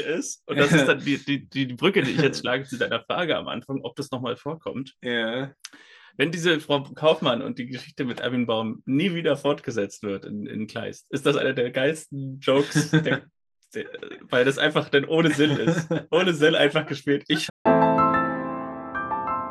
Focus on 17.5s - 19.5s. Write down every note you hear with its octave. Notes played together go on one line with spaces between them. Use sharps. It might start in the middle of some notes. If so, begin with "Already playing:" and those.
E3 A3 C4 E4 E5 A5
E5 A5
C6 E6
E6 A6
D6 G6
A5 D6
C6 E6